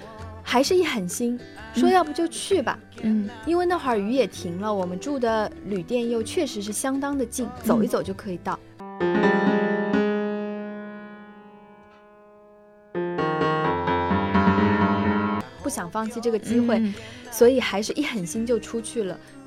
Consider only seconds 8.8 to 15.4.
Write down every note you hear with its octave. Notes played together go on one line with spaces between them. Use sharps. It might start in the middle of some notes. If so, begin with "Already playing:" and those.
Already playing: G3
F3
G#3
G3
G#3
G#3
F3
D#3
D#3
F2
F2
G2
G2
G2
G#2
G2
G#2